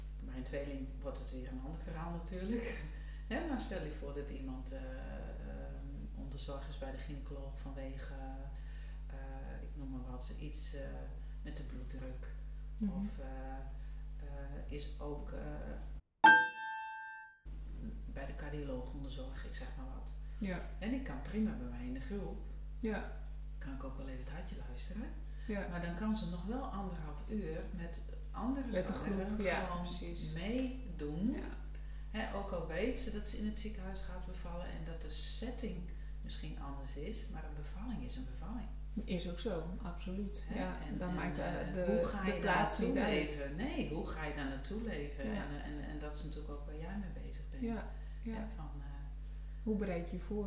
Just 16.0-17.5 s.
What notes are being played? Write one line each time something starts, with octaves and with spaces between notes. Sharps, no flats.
A5 G6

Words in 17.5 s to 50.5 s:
bij de cardioloog onder zorg, ik zeg maar wat. Ja. En die kan prima bij mij in de groep. Ja. Kan ik ook wel even het hartje luisteren. Ja. Maar dan kan ze nog wel anderhalf uur met andere Met de groep, ja, gewoon precies. meedoen. Ja. Ook al weet ze dat ze in het ziekenhuis gaat bevallen en dat de setting misschien anders is, maar een bevalling is een bevalling. Is ook zo, absoluut. Hè? Ja, En- dan en, maakt de, eh, de, hoe ga je de plaats niet uit. Nee, hoe ga je daar naartoe leven? Ja. En, en, en dat is natuurlijk ook waar jij mee bezig bent. Ja, ja. Van, eh, Hoe bereid je je voor?